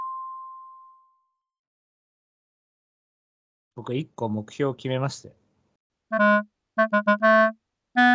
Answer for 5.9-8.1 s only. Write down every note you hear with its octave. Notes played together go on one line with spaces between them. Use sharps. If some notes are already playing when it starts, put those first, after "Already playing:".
A3
G#3
A3
G#3
G#3
A3
B3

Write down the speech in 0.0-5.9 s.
僕一個目標を決めまして。